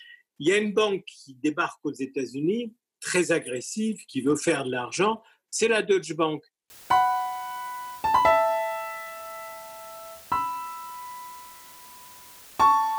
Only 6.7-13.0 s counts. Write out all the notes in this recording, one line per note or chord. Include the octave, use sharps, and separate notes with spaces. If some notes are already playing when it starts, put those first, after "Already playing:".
F#5 B5
A5
B5
E5 A5
B5 E6
A5 C#6